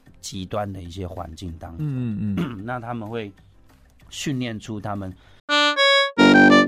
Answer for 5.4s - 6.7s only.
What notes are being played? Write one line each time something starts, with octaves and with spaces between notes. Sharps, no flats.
D4
C#5
G1 A#4
G5
D5